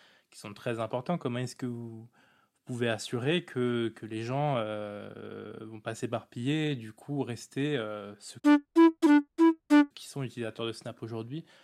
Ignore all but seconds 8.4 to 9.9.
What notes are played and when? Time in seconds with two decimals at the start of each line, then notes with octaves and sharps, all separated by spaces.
8.45 D4
8.76 E4
9.03 E4
9.08 D4
9.39 E4
9.71 D4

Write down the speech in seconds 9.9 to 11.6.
qui sont utilisateurs de Snap aujourd'hui,